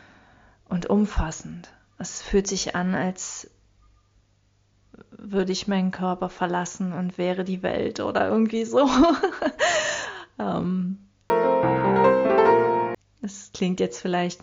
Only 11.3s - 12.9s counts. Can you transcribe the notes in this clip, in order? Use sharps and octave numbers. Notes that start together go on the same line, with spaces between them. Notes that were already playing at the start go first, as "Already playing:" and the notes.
Already playing: F3 A3 A#4
C4
C2
G3
A#4
C4 C5
A3 G4
A4
A#2 A#4
A#2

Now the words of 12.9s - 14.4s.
es klingt jetzt vielleicht